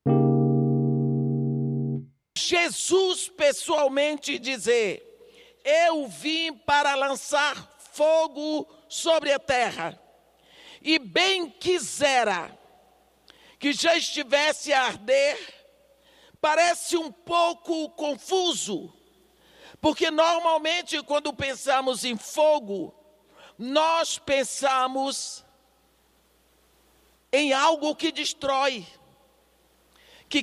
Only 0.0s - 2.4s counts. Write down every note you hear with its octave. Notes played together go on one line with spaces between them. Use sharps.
C#3 A#3 D#4 G4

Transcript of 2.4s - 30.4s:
Jesus pessoalmente dizer: Eu vim para lançar fogo sobre a terra, e bem quisera que já estivesse a arder, parece um pouco confuso, porque normalmente quando pensamos em fogo, nós pensamos em algo que destrói, que